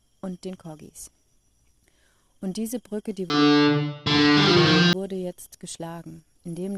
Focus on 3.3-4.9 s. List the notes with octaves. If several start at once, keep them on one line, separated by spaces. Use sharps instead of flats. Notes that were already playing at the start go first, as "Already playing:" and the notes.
Already playing: D3
D3
G3
F3
D#3
F3